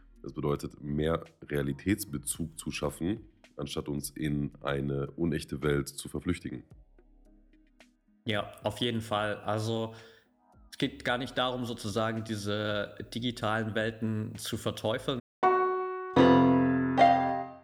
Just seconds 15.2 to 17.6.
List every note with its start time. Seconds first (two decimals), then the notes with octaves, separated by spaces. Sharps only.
15.43 F#4 C#6
16.16 F2 C3 B3 F4 B4
16.98 G4 D#5 F5